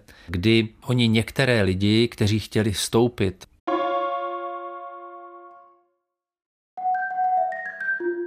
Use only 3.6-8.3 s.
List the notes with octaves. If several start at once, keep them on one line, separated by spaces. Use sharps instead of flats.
F4 C#5
F#5
G6
F#5
F#5
E5
A#6
G#6
G6
F4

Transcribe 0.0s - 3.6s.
kdy oni některé lidi, kteří chtěli vstoupit